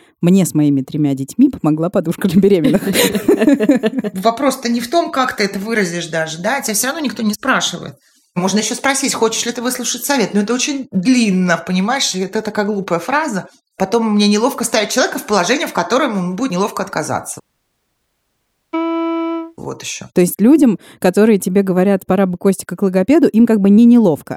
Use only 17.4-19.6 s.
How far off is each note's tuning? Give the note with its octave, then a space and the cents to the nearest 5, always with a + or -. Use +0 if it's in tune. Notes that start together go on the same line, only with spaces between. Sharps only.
E4 +5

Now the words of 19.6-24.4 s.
Вот еще. То есть людям, которые тебе говорят, пора бы Костика к логопеду, им как бы не неловко.